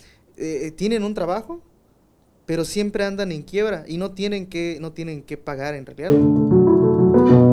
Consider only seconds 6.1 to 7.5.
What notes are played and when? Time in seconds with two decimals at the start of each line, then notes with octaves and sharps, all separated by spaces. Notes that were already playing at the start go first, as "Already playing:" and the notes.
Already playing: D3 A3
6.21 A3
6.36 A3
6.51 F#3
6.67 E4
6.82 A3
6.98 F#3
7.14 B3
7.29 B2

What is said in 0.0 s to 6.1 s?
eh, tienen un trabajo, pero siempre andan en quiebra y no tienen que, no tienen que pagar en realidad,